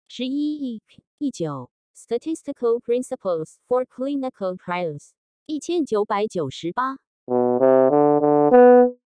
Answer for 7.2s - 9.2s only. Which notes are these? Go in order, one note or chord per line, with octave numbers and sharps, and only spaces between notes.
B2
C3
D3
D3
B3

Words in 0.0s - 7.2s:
11 19 Statistical Principles for Clinical Trials. 1998